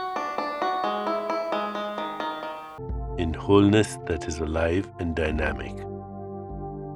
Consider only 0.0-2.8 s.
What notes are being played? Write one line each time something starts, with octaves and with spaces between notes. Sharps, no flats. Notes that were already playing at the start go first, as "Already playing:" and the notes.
Already playing: F#4
D4
D4
F#4
G#3
E4
E4
G#3
G#3
D#3
D#3
D#3